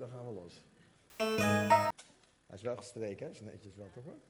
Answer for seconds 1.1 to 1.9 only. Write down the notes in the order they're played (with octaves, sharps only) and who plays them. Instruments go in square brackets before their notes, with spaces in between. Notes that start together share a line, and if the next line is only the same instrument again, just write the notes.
[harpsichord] A3
[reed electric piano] G#2 [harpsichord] B4 D#5 G#5
[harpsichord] D#4 [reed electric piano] E5 A#5